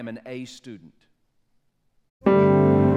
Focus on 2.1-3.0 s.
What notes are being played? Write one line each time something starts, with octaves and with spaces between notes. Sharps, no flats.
G2 D3 G3 A3 C4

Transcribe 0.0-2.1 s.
am an A student.